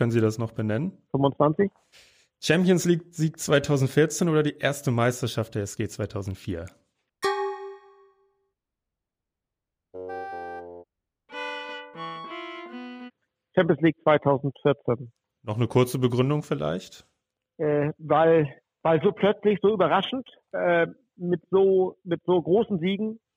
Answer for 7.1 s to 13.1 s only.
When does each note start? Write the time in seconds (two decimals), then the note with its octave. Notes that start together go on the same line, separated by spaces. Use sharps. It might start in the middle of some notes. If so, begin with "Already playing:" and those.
7.23 G4 G#5 C#6 A#6
9.94 F#2
10.09 G4
10.32 F2
11.31 D4 B4
11.95 E3 C#6
12.27 E4 F4
12.68 B3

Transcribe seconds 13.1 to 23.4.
Champions League 2014. Noch eine kurze Begründung vielleicht? Äh, weil, weil so plötzlich, so überraschend, äh, mit so, mit so großen Siegen,